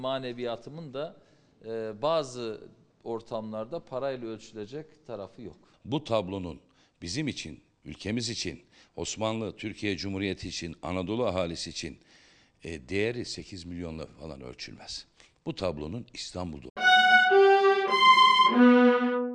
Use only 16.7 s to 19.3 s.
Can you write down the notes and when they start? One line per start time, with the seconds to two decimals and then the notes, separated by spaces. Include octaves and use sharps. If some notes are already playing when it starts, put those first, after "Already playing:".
16.82 F#5
17.32 G4
17.92 C6
18.53 B3